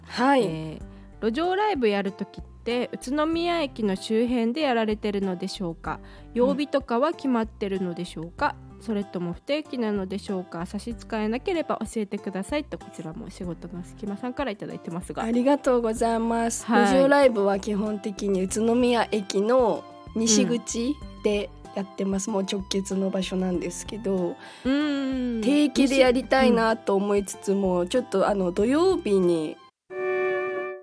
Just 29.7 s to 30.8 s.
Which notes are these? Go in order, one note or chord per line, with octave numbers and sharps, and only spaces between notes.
F#4 D5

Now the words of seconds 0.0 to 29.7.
はい、えー路上ライブやる時って宇都宮駅の周辺でやられてるのでしょうか？曜日とかは決まってるのでしょうか、それとも不定期なのでしょうか？差し支えなければ教えてくださいとこちらも仕事の隙間さんからいただいてますが。ありがとうございます。はい。路上ライブは基本的に宇都宮駅の西口でやってます。もう直結の場所なんですけど、定期でやりたいなと思いつつも、ちょっとあの土曜日に